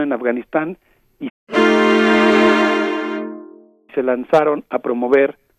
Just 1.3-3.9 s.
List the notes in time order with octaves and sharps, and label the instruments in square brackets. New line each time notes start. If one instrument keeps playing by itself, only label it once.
[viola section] A3 D#4 F4 G4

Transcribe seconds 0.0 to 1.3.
en Afganistán y